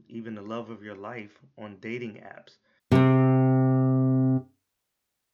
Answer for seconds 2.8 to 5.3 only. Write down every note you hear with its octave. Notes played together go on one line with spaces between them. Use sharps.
C3 C4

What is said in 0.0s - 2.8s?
even the love of your life on dating apps.